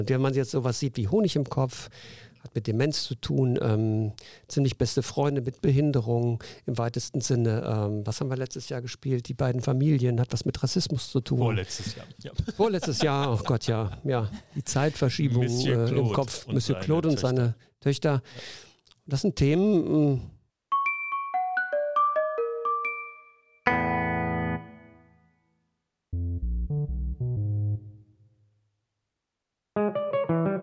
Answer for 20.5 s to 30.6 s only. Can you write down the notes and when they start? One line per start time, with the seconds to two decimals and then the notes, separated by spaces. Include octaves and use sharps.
20.72 C#6
20.86 D7
21.12 C#6
21.34 F#5
21.57 F#6
21.73 D5
21.96 D6
22.16 D#5
22.38 A#4
22.65 D6
22.85 D7
23.67 E2 A2 B3
26.13 F2
26.42 A#1
26.70 D3
26.88 B1
27.20 B2
27.37 G#2
29.76 G#3
29.95 D5
30.13 C#5
30.29 E3
30.46 G3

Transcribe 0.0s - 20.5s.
Und wenn man jetzt sowas sieht wie Honig im Kopf, hat mit Demenz zu tun, ähm, ziemlich beste Freunde mit Behinderung im weitesten Sinne. Ähm, was haben wir letztes Jahr gespielt? Die beiden Familien hat was mit Rassismus zu tun. Vorletztes Jahr. Ja. Vorletztes Jahr, oh Gott, ja, ja, die Zeitverschiebung äh, im Kopf. Monsieur Claude und seine Töchter. Das sind Themen,